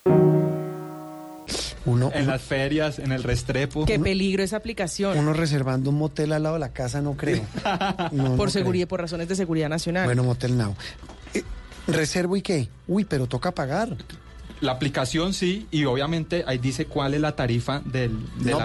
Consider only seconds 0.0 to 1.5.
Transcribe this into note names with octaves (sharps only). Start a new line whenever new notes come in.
D#3 F#3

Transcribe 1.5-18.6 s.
Uno, en uno, las ferias, en el Restrepo. Qué peligro esa aplicación. uno reservando un motel al lado de la casa, no creo. No, no por creo. seguridad, por razones de seguridad nacional. Bueno, Motel Now. Eh, ¿Reservo y qué? Uy, pero toca pagar. La aplicación sí, y obviamente ahí dice cuál es la tarifa del de no, la